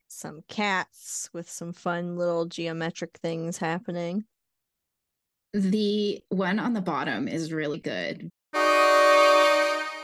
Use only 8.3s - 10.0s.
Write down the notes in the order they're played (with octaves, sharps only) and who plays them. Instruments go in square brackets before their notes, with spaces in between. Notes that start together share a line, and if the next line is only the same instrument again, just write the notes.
[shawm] D#4 [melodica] F#4 G#4 [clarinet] D5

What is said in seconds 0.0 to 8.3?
some cats with some fun little geometric things happening. The one on the bottom is really good.